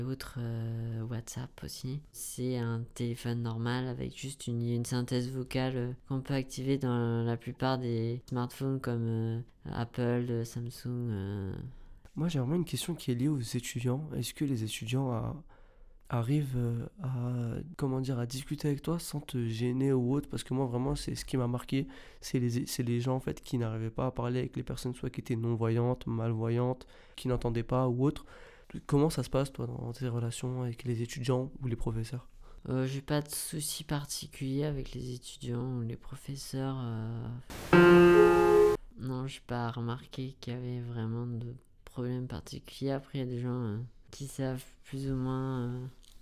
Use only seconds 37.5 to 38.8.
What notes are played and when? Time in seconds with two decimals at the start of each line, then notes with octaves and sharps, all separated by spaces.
37.73 F3
38.15 G#4